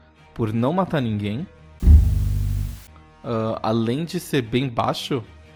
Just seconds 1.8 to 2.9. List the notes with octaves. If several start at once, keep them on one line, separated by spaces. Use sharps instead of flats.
G1 D#2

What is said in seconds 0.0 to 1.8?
por não matar ninguém,